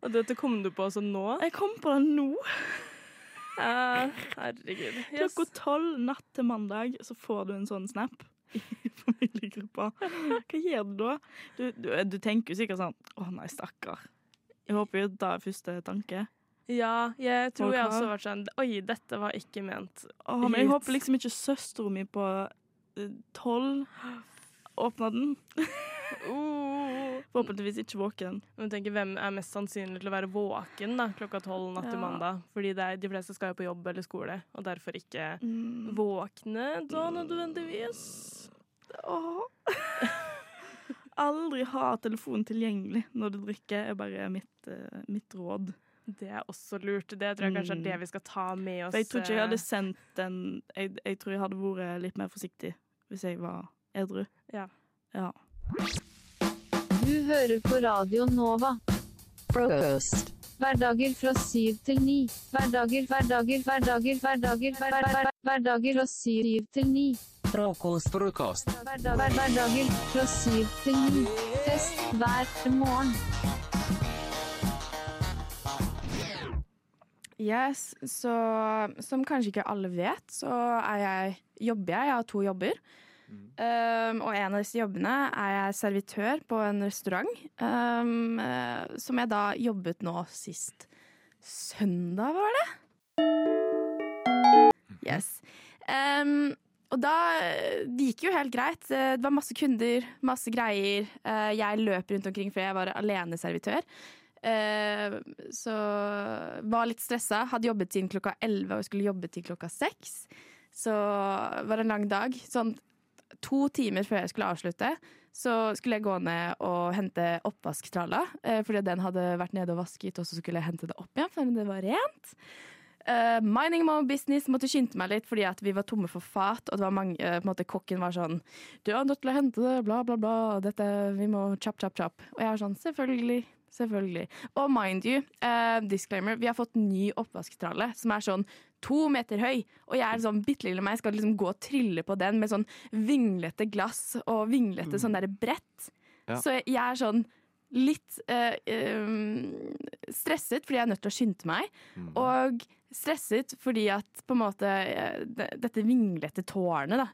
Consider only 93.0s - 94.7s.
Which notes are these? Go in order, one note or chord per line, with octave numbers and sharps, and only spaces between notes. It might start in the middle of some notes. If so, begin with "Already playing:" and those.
D#4 E5
F#4 A4
D#4
G#4
B3 F#5
G#5
D#4 A4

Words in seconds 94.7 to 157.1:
Yes. Um, og da Det gikk jo helt greit. Det var masse kunder, masse greier. Uh, Jeg løp rundt omkring fordi jeg var aleneservitør. Eh, så var litt stressa. Hadde jobbet siden klokka 11 og skulle jobbe til klokka 6. Så var det en lang dag. Sånn to timer før jeg skulle avslutte, så skulle jeg gå ned og hente oppvasktralla. eh, fordi den hadde vært nede og vasket, og så skulle jeg hente det opp igjen, for det var rent. Uh, mining my business, måtte skynde meg litt fordi at vi var tomme for fat. Og det var mange, uh, på en måte kokken var sånn Du er nødt til å hente det, bla, bla, bla. Dette, vi må chop, chop, chop. Og jeg var sånn Selvfølgelig. Selvfølgelig. Og mind you, uh, disclaimer, vi har fått ny oppvasktralle som er sånn to meter høy. Og jeg er sånn bitte lille meg, skal liksom gå og trille på den med sånn vinglete glass og vinglete sånn derre brett. Ja. Så jeg er sånn litt uh, eh, stresset fordi jeg er nødt til å skynde meg. Og stresset fordi at på en måte eh, Dette vinglete tårnet, da.